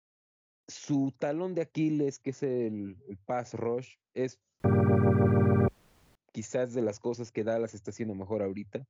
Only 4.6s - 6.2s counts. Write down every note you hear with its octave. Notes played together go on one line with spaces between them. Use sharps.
G2 A#2 C#3 G3 A#3 G4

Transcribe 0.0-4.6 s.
su talón de Aquiles, que es el, el pass rush, es